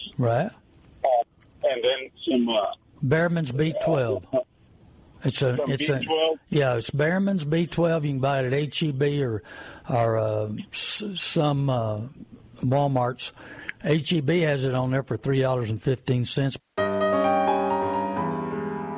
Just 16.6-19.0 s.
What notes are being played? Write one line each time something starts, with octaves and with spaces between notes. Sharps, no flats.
G2 D#5
D#5
C#4
G5
G3 G#5
A#5
G2
A#5
E2 B5
G#3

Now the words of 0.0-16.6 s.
Right. Uh, and then some. Uh, Berryman's B12. Uh, it's a it's B12? a yeah it's Berryman's B12. You can buy it at HEB or or uh, s- some uh, WalMarts. HEB has it on there for three dollars and fifteen cents.